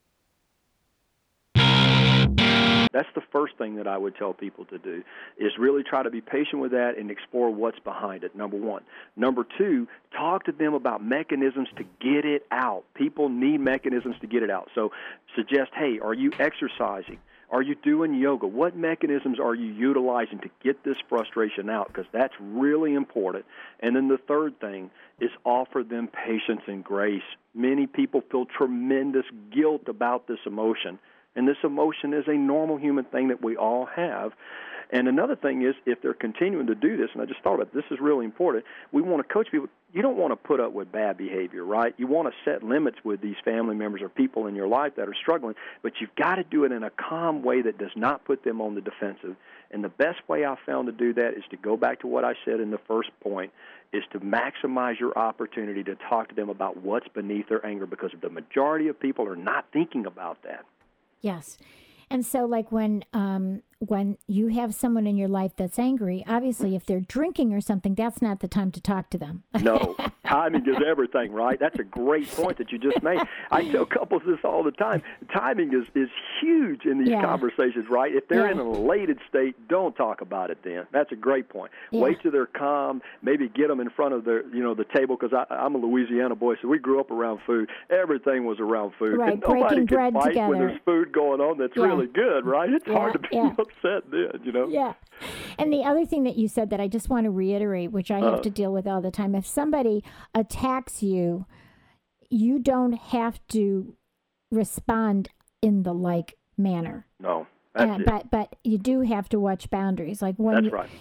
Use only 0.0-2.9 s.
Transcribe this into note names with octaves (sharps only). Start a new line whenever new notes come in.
C2 A#4
G3 A#3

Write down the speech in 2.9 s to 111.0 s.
That's the first thing that I would tell people to do is really try to be patient with that and explore what's behind it. Number 1. Number 2, talk to them about mechanisms to get it out. People need mechanisms to get it out. So suggest, "Hey, are you exercising? Are you doing yoga? What mechanisms are you utilizing to get this frustration out? Because that's really important. And then the third thing is offer them patience and grace. Many people feel tremendous guilt about this emotion. And this emotion is a normal human thing that we all have. And another thing is, if they're continuing to do this, and I just thought about this is really important, we want to coach people. You don't want to put up with bad behavior, right? You want to set limits with these family members or people in your life that are struggling, but you've got to do it in a calm way that does not put them on the defensive. And the best way I've found to do that is to go back to what I said in the first point is to maximize your opportunity to talk to them about what's beneath their anger because the majority of people are not thinking about that. Yes. And so, like when um, when you have someone in your life that's angry, obviously, if they're drinking or something, that's not the time to talk to them. no, timing is everything, right? That's a great point that you just made. I tell couples this all the time. Timing is is huge in these Yeah. conversations, right? If they're Yeah. in an elated state, don't talk about it. Then that's a great point. Yeah. Wait till they're calm. Maybe get them in front of the you know the table because I'm a Louisiana boy, so we grew up around food. Everything was around food. Right, and nobody breaking bread fight together. when there's food going on that's really good, right? It's hard to be. upset then, you know. Yeah. And the other thing that you said that I just want to reiterate, which I have Uh-huh. to deal with all the time, if somebody attacks you, you don't have to respond in the like manner. No, Uh, but but you do have to watch boundaries. Like when you, right.